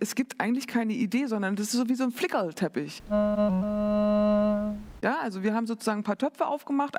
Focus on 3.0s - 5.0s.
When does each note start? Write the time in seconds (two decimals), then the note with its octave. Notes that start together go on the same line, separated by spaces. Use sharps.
3.09 G#3
3.36 G#3
3.49 F#3
3.62 G#3